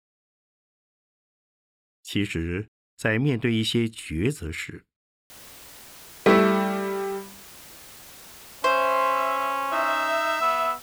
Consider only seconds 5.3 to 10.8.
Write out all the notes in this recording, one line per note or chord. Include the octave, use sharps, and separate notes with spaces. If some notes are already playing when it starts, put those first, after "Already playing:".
G3 A3 E4
C#4 C5 E5
D#4 E5
B3 E6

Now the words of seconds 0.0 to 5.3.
其实。在面对一些抉择时，